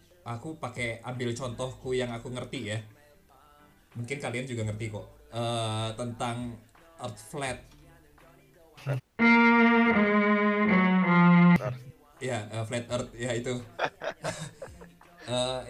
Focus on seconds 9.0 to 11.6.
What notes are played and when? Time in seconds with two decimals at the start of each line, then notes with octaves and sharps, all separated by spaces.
9.19 A#3
9.94 G#3
10.68 F#3
11.05 F3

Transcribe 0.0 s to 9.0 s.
aku pakai ambil contohku yang aku ngerti ya. Mungkin kalian juga ngerti kok. Eh tentang Earth flat Flat